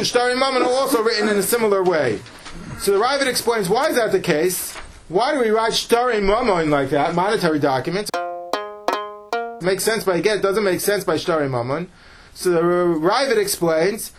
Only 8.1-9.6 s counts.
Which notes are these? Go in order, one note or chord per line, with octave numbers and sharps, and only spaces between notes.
F3
G#3
F#3
G#3
A#3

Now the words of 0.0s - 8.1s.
Shtari mammon are also written in a similar way. So the Ravid explains why is that the case. Why do we write shtari mammon like that, monetary documents?